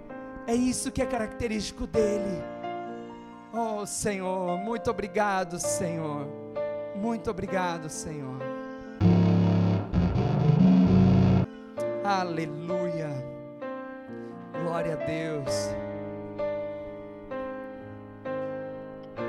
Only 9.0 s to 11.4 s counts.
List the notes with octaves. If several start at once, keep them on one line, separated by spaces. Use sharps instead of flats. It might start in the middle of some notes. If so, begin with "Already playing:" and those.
G#2 F3
B1 F2
B2 D3 G3
C3 D#3
F#3 G#3 C4
G1 C3 F#3